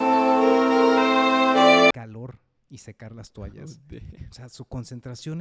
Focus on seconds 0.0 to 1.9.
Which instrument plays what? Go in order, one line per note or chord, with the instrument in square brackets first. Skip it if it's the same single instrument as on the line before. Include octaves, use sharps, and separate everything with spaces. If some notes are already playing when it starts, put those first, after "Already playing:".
Already playing: [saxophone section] A2 A3 C4 [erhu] A4
[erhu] A#4
A#4
C5
[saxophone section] A2 F3 A3 C4 [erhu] D5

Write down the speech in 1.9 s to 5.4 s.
calor y secar las toallas. O sea, su concentración